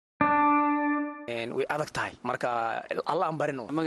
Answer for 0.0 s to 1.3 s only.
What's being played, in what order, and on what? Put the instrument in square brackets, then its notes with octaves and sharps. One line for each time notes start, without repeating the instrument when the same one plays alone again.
[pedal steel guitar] D4